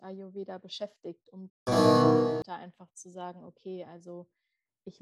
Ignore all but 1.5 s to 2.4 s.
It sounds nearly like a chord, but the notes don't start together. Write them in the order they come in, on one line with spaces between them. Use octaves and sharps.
B2 E3 D#3